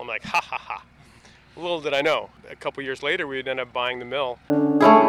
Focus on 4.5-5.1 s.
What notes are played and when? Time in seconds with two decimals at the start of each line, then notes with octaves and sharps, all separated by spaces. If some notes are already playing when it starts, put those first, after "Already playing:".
Already playing: D3 C#4
4.81 A3 C#4 E4 G#4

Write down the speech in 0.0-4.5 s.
I'm like, ha ha ha. Little did I know. A couple years later, we ended up buying the mill.